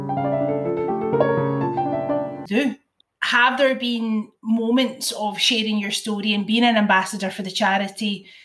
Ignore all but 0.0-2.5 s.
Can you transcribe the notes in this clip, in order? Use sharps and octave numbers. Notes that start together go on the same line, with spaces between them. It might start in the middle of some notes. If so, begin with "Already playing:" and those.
Already playing: C#3 G3
G5
C#3 F5
D5
E5
D4
A4
F3 A4
A4
A3 G4
A4
C#3 A#4
C#5
A#4
C#3
A#2 A5
G5
D4
E5
D4 D5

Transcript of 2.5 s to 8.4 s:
do have there been moments of sharing your story and being an ambassador for the charity